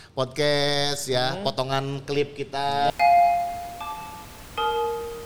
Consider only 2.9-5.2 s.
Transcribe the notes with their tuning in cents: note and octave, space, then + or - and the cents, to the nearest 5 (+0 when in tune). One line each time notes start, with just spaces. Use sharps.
F5 +0 G#5 +0
A5 -20 D6 +0
A#4 +0 A5 -45 D#6 +10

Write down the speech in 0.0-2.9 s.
podcast ya, Hmm. potongan klip kita